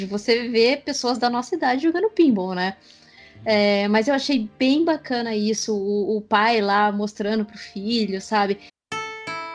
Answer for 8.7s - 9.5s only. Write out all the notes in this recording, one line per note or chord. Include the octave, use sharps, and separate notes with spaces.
A4
E4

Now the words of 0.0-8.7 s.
você vê pessoas da nossa idade jogando pinball, né? É, mas eu achei bem bacana isso, o, o, pai lá mostrando pro filho, sabe?